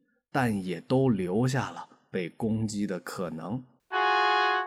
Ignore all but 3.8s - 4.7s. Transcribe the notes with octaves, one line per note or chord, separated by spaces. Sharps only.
F4 F#4 G#4 G#5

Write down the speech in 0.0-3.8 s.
但也都留下了被攻击的可能。